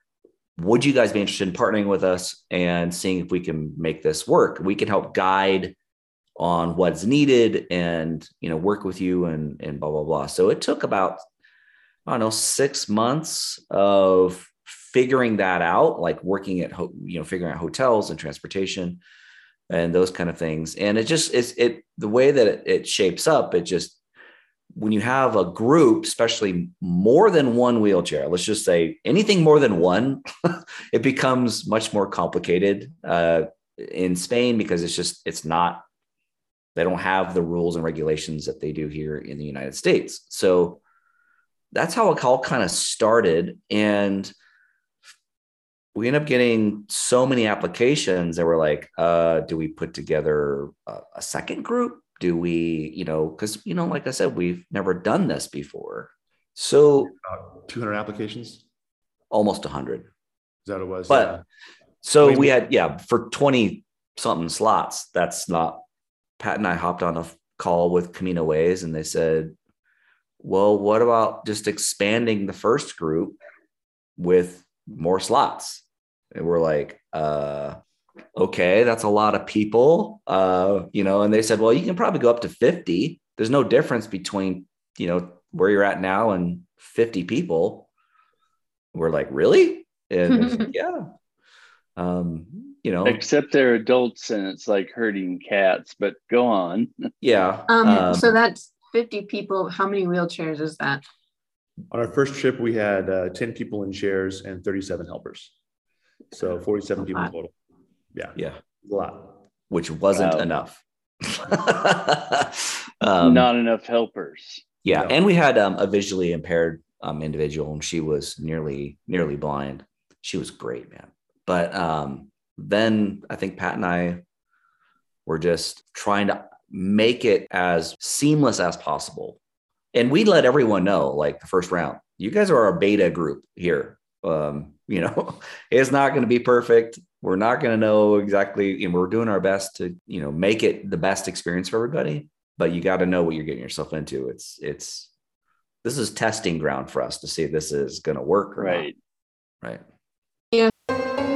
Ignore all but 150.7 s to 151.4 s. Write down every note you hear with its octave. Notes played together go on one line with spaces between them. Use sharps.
B3 C4 C5
C#4 C#5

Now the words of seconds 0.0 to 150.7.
Would you guys be interested in partnering with us and seeing if we can make this work? We can help guide on what's needed and you know work with you and and blah blah blah. So it took about I don't know six months of figuring that out, like working at, you know, figuring out hotels and transportation and those kind of things. And it just is it the way that it, it shapes up, it just when you have a group, especially more than one wheelchair, let's just say anything more than one, it becomes much more complicated uh, in Spain because it's just it's not they don't have the rules and regulations that they do here in the United States. So that's how it all kind of started. And we end up getting so many applications that we're like, uh, do we put together a, a second group? Do we, you know, because, you know, like I said, we've never done this before. So About 200 applications? Almost 100. Is that it was? But yeah. so we had, yeah, for 20 something slots, that's not, Pat and I hopped on a call with Camino Ways and they said, well, what about just expanding the first group with more slots? and we're like uh okay that's a lot of people uh you know and they said well you can probably go up to 50 there's no difference between you know where you're at now and 50 people. We're like really? And yeah. Um you know. Except they're adults and it's like herding cats but go on. Yeah. Um, um so that's 50 people. How many wheelchairs is that? On our first trip we had uh, 10 people in chairs and 37 helpers. So 47 people total. Yeah. Yeah. A lot. Which wasn't wow. enough. um, Not enough helpers. Yeah. No. And we had um, a visually impaired um, individual and she was nearly, nearly blind. She was great, man. But um, then I think Pat and I were just trying to make it as seamless as possible. And we let everyone know, like the first round, you guys are our beta group here. Um, you know, it's not going to be perfect. We're not going to know exactly, and we're doing our best to, you know, make it the best experience for everybody. But you got to know what you're getting yourself into. It's, it's, this is testing ground for us to see if this is going to work right. Not. Right. Yeah.